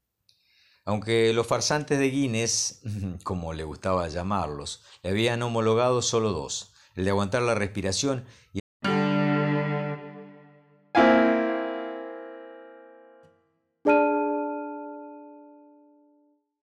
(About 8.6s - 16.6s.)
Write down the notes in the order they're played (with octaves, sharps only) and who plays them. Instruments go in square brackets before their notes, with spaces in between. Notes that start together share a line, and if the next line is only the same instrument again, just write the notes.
[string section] D3 [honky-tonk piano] G3
[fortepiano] A#3 C4 E4 F5 G#5
[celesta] D4 G#4 D5 A5 F6 D#7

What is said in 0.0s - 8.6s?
Aunque los farsantes de Guinness, como le gustaba llamarlos, le habían homologado solo dos, el de aguantar la respiración y